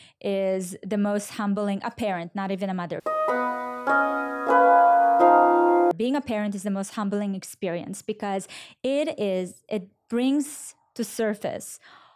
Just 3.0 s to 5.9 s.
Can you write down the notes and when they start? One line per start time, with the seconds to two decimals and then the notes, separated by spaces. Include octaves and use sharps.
3.06 D#5
3.28 B3 F#5 B5
3.87 C#4 D#5
4.46 A#3 C#4 B4
5.19 F3 D#4 F5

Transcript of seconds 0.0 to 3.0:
is the most humbling, a parent, not even a mother.